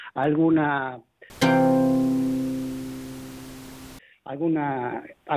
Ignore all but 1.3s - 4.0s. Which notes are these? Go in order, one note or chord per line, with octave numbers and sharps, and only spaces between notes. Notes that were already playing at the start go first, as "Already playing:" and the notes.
C3 E3 C4 F4 C5 G5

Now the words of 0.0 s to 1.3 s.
alguna